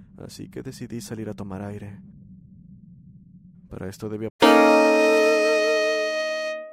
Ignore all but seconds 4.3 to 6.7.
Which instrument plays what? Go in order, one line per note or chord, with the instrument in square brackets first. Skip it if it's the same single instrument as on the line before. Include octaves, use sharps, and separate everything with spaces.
[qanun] A#3 C#4 D#4 [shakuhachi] A4 [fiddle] D#5